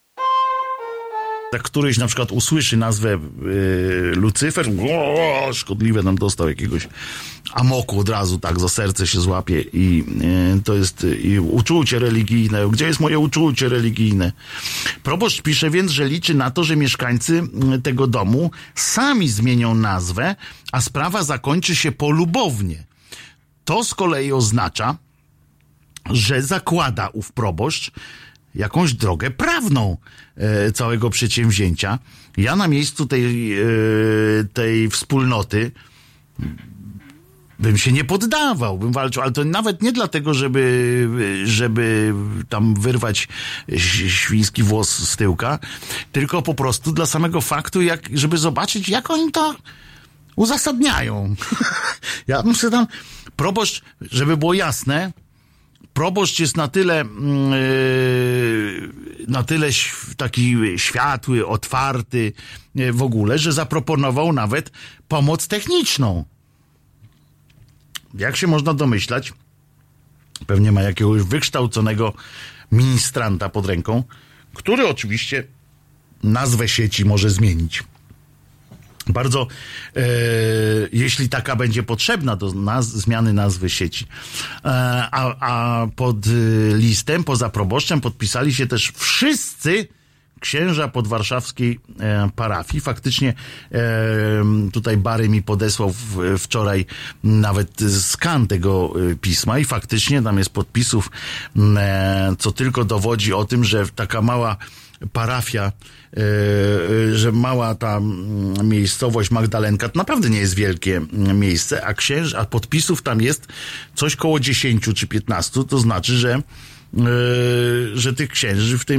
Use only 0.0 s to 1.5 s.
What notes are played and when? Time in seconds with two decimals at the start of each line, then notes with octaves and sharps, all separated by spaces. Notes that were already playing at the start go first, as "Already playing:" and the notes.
0.17 C5
0.80 A#4
1.12 A4